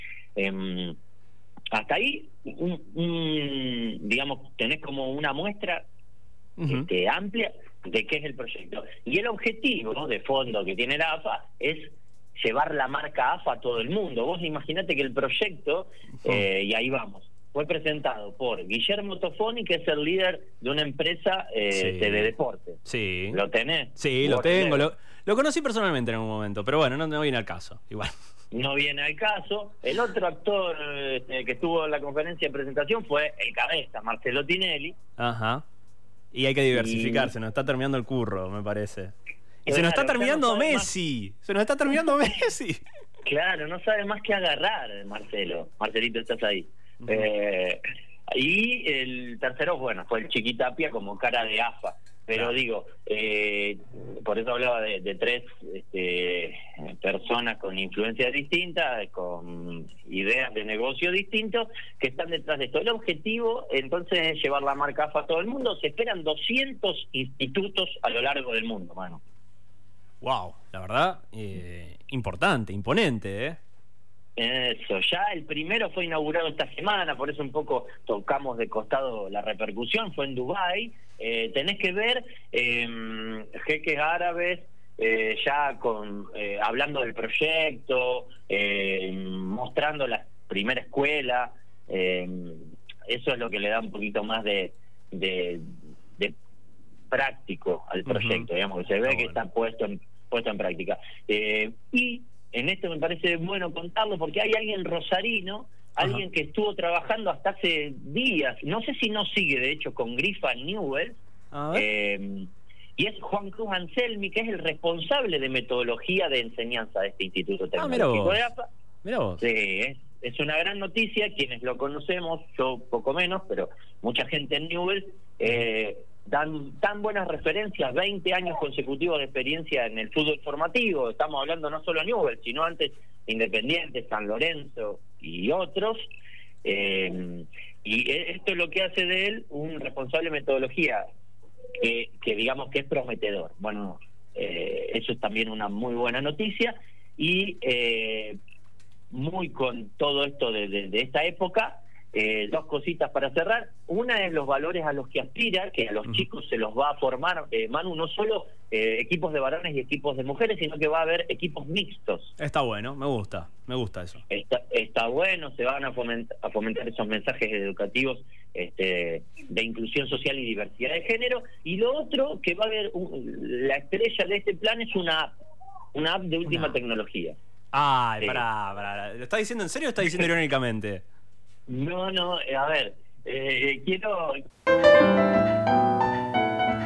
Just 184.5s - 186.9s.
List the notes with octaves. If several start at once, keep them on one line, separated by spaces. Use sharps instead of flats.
E3 C5
D5
C5
G3 D4 D5
E5
A2 E5
F#3 B3 G5
B2 A5
A3 E4 F#5
F#5
A2 E5